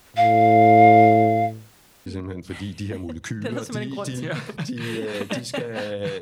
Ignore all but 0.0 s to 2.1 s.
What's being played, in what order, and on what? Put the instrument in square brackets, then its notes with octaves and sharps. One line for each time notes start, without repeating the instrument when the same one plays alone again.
[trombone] A2 [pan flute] F5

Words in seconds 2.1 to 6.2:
er simpelthen, fordi de her molekyler, er de, de, de, øh, de, skal,